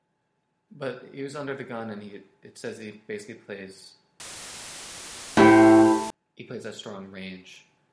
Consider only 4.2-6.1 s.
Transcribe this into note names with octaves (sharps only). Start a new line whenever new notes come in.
A2 E4 G4 C5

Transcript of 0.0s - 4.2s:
But he was under the gun, and he it says he basically plays